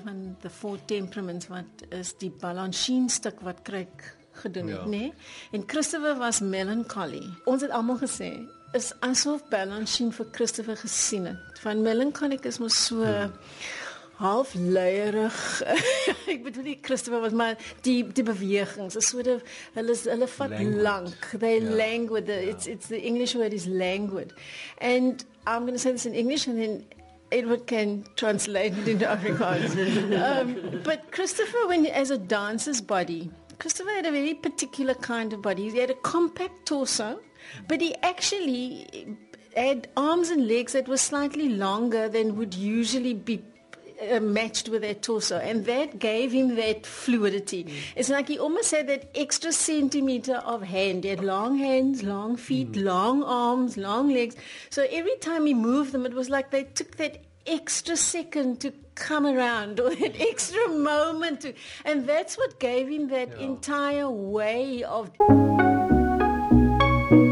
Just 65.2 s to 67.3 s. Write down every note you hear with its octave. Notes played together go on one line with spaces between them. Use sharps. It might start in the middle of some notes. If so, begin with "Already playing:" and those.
Already playing: G#4 G#5
G#2 G#3 C#4
F#4 F#5
C#2 C#3 B3 D#4
G#4 G#5
B1 B2 B3 D#4
C#5 C#6
B2 B3 D#4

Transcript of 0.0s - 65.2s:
van The Four Temperaments wat is die Balanchine stuk wat kryk gedoen het, ja. nê? Nee? En Christopher was melancholy. Ons het almal gesê is asof Balancing vir Christopher gesien het. Van melancholic is mos so hmm. Half leierig. ek bedoel nie Christopher was maar die die bewegings. Is so dat hulle hulle vat lank. They yeah. languid. The, yeah. It's it's the English word is languid. And I'm going to say this in English and then Edward can translate it into Afrikaans. um, but Christopher, when as a dancer's body, Christopher had a very particular kind of body. He had a compact torso, but he actually had arms and legs that were slightly longer than would usually be uh, matched with their torso, and that gave him that fluidity. Mm. It's like he almost had that extra centimeter of hand. He had long hands, long feet, mm. long arms, long legs. So every time he moved them, it was like they took that extra second to come around or that extra moment to, and that's what gave him that yeah. entire way of